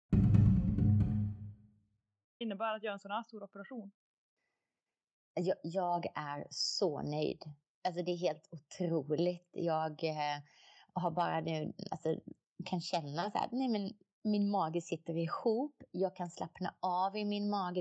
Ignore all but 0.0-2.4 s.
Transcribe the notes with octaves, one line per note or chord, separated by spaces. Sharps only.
F#2
G#2
C#3
F#3
F3
D3
G#2
G#2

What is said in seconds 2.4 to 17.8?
innebära att göra en sån här stor operation? Jag, jag är så nöjd. Alltså det är helt otroligt. Jag eh, har bara nu, alltså kan känna så här, nej men min mage sitter ihop. Jag kan slappna av i min mage.